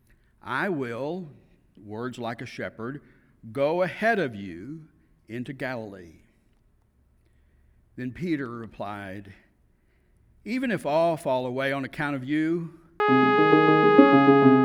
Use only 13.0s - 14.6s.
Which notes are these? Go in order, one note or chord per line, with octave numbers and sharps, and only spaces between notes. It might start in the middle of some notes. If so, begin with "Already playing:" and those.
Already playing: G#4
C3
G#3
D#3
D#3
D#3
G#3
C#4
C#3
C#3
C3